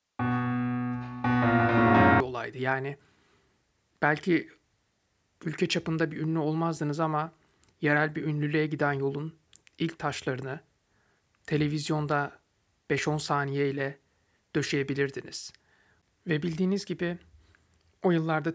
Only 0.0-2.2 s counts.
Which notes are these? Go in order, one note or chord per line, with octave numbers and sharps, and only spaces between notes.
B2
B2
A#2
B2
A#2
A2
G#2
F#2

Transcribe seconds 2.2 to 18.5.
olaydı. Yani belki ülke çapında bir ünlü olmazdınız ama yerel bir ünlülüğe giden yolun ilk taşlarını televizyonda 5-10 saniye ile döşeyebilirdiniz. Ve bildiğiniz gibi o yıllarda